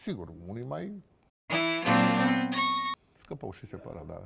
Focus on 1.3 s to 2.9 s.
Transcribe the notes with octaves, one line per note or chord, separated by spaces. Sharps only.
E3 E4
A#2 F#3 A#3 C4 D4 F4
B3 C4
C#6 A#6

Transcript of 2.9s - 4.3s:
scăpau și separat, dar...